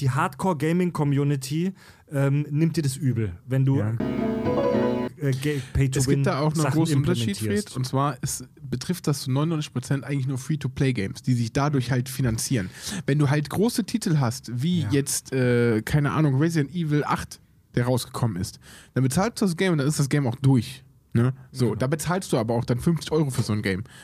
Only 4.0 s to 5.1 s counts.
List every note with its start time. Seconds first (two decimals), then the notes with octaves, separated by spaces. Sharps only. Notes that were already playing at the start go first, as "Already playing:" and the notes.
Already playing: C#2 B2 A3
4.18 B2 A3
4.45 C#2 B4
4.57 C#5
4.63 B4
4.73 B2 A3
4.82 B4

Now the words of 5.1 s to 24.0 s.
äh, Pay-to-Win Es gibt da auch noch einen großen Unterschied. Fred. Und zwar ist, betrifft das zu 99% eigentlich nur Free-to-Play-Games, die sich dadurch halt finanzieren. Wenn du halt große Titel hast, wie Ja. jetzt, äh, keine Ahnung, Resident Evil 8, der rausgekommen ist, dann bezahlst du das Game und dann ist das Game auch durch. Ne? So, da bezahlst du aber auch dann 50 Euro für so ein Game.